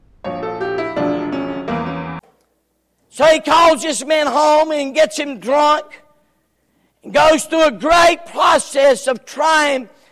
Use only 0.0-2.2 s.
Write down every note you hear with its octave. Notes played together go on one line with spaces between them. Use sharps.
A#1 A#2 F3 C#5
A4
G4
E4
E1 D2 D3 F3 D4
C#4
E2 E3 A#3
C#4